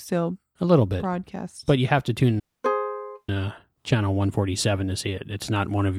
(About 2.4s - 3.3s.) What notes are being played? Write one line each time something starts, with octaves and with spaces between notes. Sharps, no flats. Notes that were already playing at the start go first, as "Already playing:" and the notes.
G#4 C5